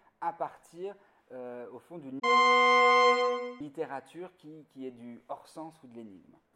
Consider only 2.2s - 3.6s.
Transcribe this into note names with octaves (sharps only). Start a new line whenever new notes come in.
B3 C6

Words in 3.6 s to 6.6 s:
littérature qui, qui, est du hors-sens ou de l'énigme.